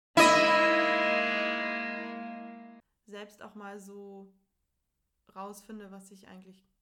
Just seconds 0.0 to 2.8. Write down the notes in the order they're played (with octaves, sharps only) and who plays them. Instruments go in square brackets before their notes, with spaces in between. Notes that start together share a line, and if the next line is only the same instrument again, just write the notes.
[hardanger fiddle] G#3 A#3 [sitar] E4 D#5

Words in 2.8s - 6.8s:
selbst auch mal so rausfinde, was ich eigentlich